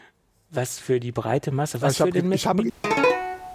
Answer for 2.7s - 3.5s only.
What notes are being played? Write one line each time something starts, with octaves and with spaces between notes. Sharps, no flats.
G#3
A4
C#4
B4
F#4